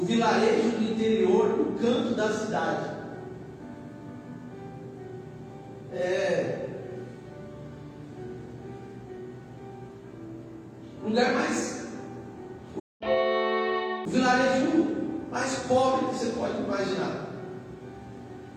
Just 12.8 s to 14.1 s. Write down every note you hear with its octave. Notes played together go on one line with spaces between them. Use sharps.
A3 F#4 C5 E5